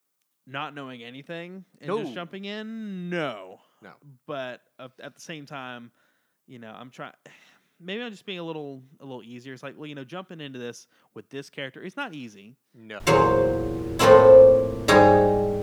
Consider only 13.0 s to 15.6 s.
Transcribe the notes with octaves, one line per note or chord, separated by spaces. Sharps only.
E2 A#2 F#3 C5 F5
A2 F3 A3 A#3 C4 E4
G#2 G3 D#4 C#5 G#5 A#5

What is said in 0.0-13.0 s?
not knowing anything and No. just jumping in? No. No. But uh, at the same time, you know, I'm trying. Maybe I'm just being a little a little easier. It's like, well, you know, jumping into this with this character, it's not easy No.